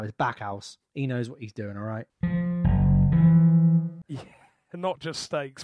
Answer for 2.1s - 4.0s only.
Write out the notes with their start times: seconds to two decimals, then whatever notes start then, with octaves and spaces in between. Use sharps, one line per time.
2.23 F3
2.64 F#1
3.12 E3 F3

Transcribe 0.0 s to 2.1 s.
of his back house he knows what he's doing all right